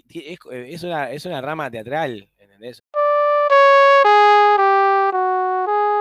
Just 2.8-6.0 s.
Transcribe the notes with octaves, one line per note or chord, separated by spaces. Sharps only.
D5
C#5
G#4
G4
F#4
G#4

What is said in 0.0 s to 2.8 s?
Es, una, es una rama teatral, ¿entendés?